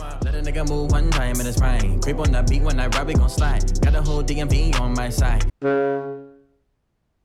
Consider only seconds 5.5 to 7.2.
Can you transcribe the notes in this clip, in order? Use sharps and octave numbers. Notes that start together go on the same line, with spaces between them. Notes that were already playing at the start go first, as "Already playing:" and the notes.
C#3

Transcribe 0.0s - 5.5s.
Let a nigga move one time in his prime. Creep on the beat when I rap, we gon' slide. Got a whole DMV on my side.